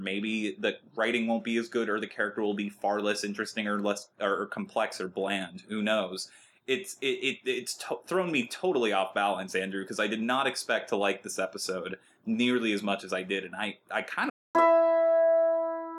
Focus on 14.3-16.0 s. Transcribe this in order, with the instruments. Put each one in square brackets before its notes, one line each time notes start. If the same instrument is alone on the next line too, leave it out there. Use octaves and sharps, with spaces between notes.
[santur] E4 E5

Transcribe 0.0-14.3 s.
Maybe the writing won't be as good or the character will be far less interesting or less or complex or bland. Who knows? It's it, it it's to- thrown me totally off balance, Andrew, because I did not expect to like this episode nearly as much as I did, and I I kind